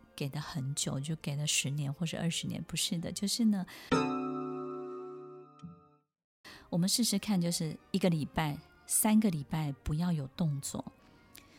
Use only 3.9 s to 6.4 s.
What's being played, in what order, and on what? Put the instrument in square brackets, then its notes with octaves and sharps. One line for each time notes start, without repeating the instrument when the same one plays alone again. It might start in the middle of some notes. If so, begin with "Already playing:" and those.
[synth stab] D3 D#6 E6 [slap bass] C4 [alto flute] F#4 [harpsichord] A4 A#4